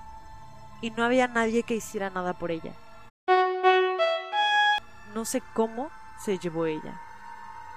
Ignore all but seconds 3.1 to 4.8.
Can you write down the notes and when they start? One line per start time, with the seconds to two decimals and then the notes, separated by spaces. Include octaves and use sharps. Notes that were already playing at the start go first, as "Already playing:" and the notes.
3.28 F#4
3.64 F#4
3.99 E5
4.34 G#5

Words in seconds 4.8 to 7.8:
No sé cómo se llevó ella.